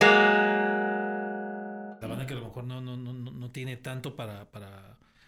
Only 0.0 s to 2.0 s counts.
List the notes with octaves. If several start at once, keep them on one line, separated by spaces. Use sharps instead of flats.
F#3 G#3 A#3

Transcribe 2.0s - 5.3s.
la banda que a lo mejor no, no, no, no no tiene tanto para. para